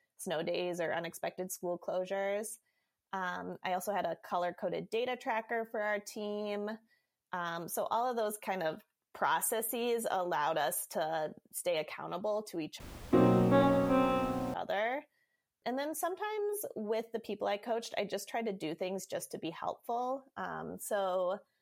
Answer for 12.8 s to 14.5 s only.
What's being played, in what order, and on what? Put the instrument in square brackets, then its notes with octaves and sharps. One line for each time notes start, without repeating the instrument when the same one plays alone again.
[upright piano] B2 F#3 A#3 D#4 [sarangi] C4
[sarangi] C#4
C4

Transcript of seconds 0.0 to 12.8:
snow days or unexpected school closures. Um, I also had a color coded data tracker for our team. Um, so all of those kind of processes allowed us to stay accountable to each